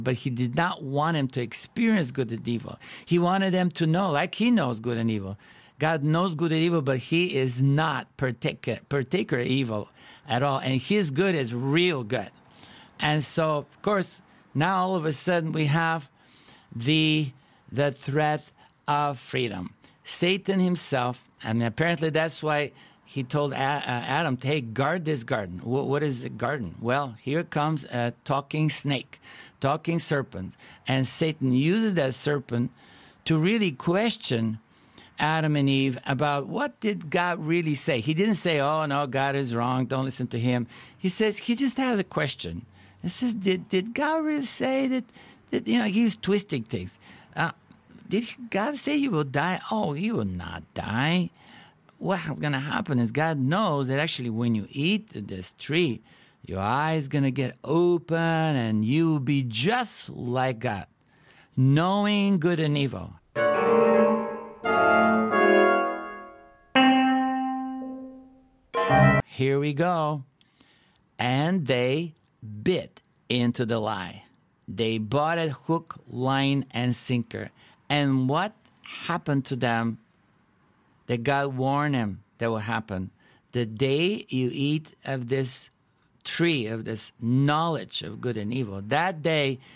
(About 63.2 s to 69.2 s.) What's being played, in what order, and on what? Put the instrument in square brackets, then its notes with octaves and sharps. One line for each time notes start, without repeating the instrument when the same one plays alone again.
[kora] D3 C#5 D5 F#5
G3 A3 A#3 D4
D#3 G#3 A3
G3 C4 D#4
D3 G#3 A3 G#4
[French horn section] F#2 A2 A3 [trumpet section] C#4 D#5 F5
[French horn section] G#3 E4 F#4 [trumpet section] B3 C#5 F5
[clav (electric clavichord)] C4
[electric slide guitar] A#4 E5 [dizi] C6
[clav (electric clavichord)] C2 C#3 [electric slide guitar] D#5 [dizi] G5
[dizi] E5